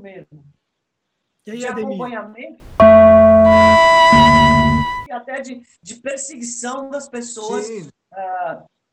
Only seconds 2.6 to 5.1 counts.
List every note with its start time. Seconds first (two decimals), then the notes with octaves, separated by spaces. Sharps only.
2.80 F2 A3 E5 C#6
3.49 B5
4.12 F#1 D2 A#3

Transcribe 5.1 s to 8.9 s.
e até de, de perseguição das pessoas, uh,